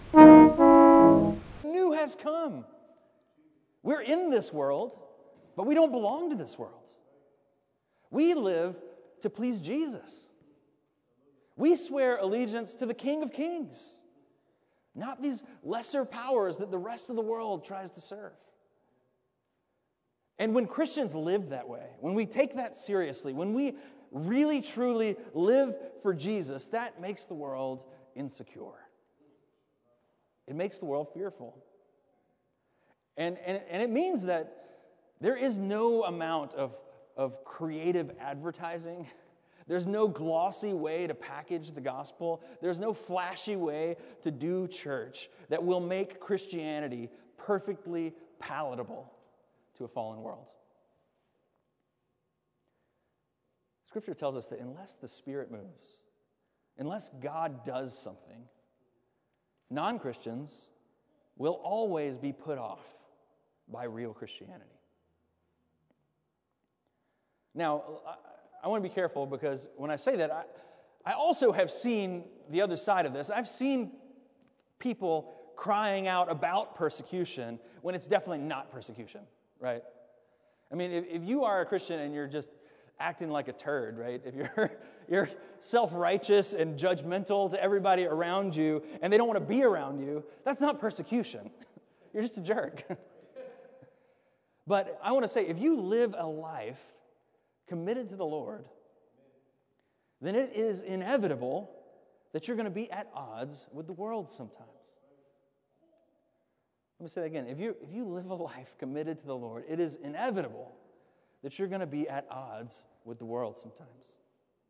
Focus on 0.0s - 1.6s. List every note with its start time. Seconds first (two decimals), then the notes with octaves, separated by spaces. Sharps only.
0.15 G#1 F#2 E3 A#3 D#4
0.57 C#4 E4
0.99 G#2 E3 G#3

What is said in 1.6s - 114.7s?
new has come. We're in this world, but we don't belong to this world. We live to please Jesus. We swear allegiance to the King of Kings, not these lesser powers that the rest of the world tries to serve. And when Christians live that way, when we take that seriously, when we really truly live for Jesus, that makes the world insecure. It makes the world fearful. And, and, and it means that there is no amount of, of creative advertising. There's no glossy way to package the gospel. There's no flashy way to do church that will make Christianity perfectly palatable to a fallen world. Scripture tells us that unless the Spirit moves, unless God does something, non Christians will always be put off by real Christianity. Now, I want to be careful because when I say that, I, I also have seen the other side of this. I've seen people crying out about persecution when it's definitely not persecution, right? I mean, if, if you are a Christian and you're just acting like a turd, right? If you're, you're self righteous and judgmental to everybody around you and they don't want to be around you, that's not persecution. You're just a jerk. but I want to say if you live a life committed to the Lord, then it is inevitable that you're going to be at odds with the world sometimes. Let me say that again. If you, if you live a life committed to the Lord, it is inevitable that you're going to be at odds with the world sometimes